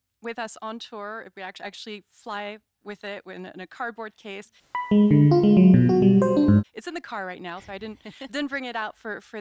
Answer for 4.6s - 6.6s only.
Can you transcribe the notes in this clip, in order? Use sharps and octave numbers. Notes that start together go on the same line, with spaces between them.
B5
G#3
D3
F4
G#3
F#3
B2
F#4
G3
C5
D4
G#2